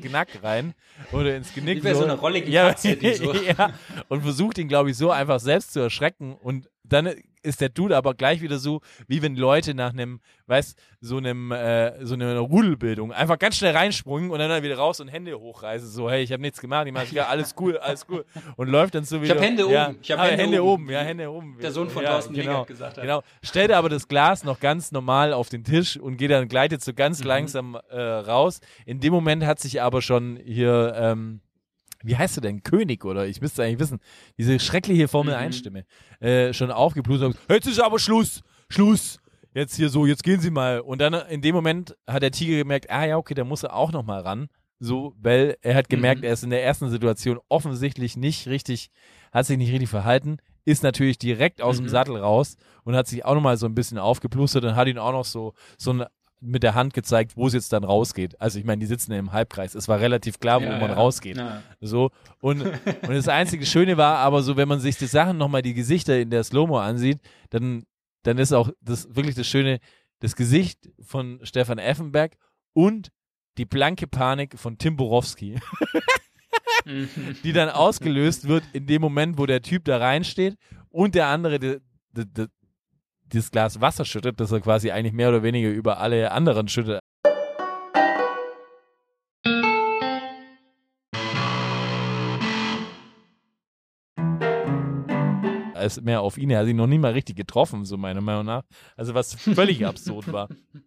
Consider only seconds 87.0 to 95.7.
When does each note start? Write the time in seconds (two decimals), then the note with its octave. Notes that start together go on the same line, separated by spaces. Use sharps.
87.25 D5
87.59 F#4
87.94 D4 E4 G4 D#5
88.16 F#4 B4
89.46 A#3
89.63 A4
90.02 C4
91.14 A2
91.34 B1
92.41 F2 A3
94.18 E2 E3
94.41 G4 A#4 E5 F5
94.64 E2 C#3
95.09 D3 G3 B3 D4
95.43 A3 G4 D#5 A5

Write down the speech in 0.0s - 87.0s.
ins. Knack rein oder ins Genick. Wie so einer rolligen ja, Katze, die so- ja, und versucht ihn, glaube ich, so einfach selbst zu erschrecken und dann ist der Dude aber gleich wieder so, wie wenn Leute nach einem, weißt, so einem, äh, so einer Rudelbildung einfach ganz schnell reinsprungen und dann wieder raus und Hände hochreißen, so, hey, ich habe nichts gemacht, ich mach, ja, alles cool, alles cool und läuft dann so wieder. hab Hände ja, oben, ich hab ah, Hände Hände oben, oben, ja, Hände oben. der Sohn von ja, Thorsten genau, Legert gesagt hat. Genau, stellt aber das Glas noch ganz normal auf den Tisch und geht dann, gleitet so Mhm. ganz langsam äh, raus. In dem Moment hat sich aber schon hier, ähm, wie heißt er denn? König oder ich müsste eigentlich wissen, diese schreckliche Formel Mhm. 1 Stimme, äh, schon aufgeblust und gesagt, jetzt ist aber Schluss, Schluss. Jetzt hier so, jetzt gehen Sie mal. Und dann äh, in dem Moment hat der Tiger gemerkt, ah ja, okay, da muss er auch noch mal ran. So, weil er hat gemerkt, Mhm. er ist in der ersten Situation offensichtlich nicht richtig, hat sich nicht richtig verhalten, ist natürlich direkt aus dem Mhm. Sattel raus und hat sich auch noch mal so ein bisschen aufgeplustert und hat ihn auch noch so, so ein, mit der Hand gezeigt, wo es jetzt dann rausgeht. Also ich meine, die sitzen im Halbkreis. Es war relativ klar, wo Ja, man ja. rausgeht. Ja. So. Und, und das einzige Schöne war aber so, wenn man sich die Sachen nochmal die Gesichter in der Slow-Mo ansieht, dann, dann ist auch das wirklich das Schöne, das Gesicht von Stefan Effenberg und die blanke Panik von Tim Borowski, die dann ausgelöst wird in dem Moment, wo der Typ da reinsteht und der andere die, die, dieses Glas Wasser schüttet, das er quasi eigentlich mehr oder weniger über alle anderen schüttet,